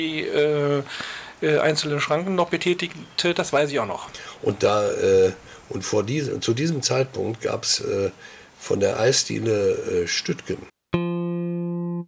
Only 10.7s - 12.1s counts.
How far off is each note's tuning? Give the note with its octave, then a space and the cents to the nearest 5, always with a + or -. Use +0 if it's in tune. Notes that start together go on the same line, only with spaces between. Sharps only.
F3 -15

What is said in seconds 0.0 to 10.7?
die äh, äh, einzelnen Schranken noch betätigte, das weiß ich auch noch. Und da, äh, und vor diesem, zu diesem Zeitpunkt gab es von der Eisdiele äh, Stüttgen.